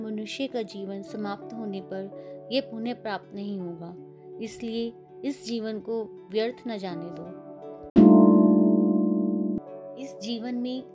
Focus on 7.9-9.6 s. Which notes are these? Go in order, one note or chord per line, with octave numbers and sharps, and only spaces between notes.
G3 A3 A#3 D4 D#4 F4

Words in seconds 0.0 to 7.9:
मनुष्य का जीवन समाप्त होने पर यह पुण्य प्राप्त नहीं होगा। इसलिए इस जीवन को व्यर्थ न जाने दो।